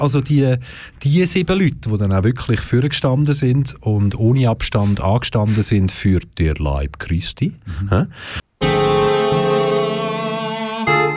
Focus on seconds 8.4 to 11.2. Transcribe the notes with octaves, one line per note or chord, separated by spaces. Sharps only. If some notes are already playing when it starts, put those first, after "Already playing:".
G#1 D3 F3 A3 C4 G#4
D3 F3
D3 F4 G#4 A4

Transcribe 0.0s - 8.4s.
also die, die sieben Leute, die dann auch wirklich vorgestanden sind und ohne Abstand angestanden sind für der Leib Christi, hä?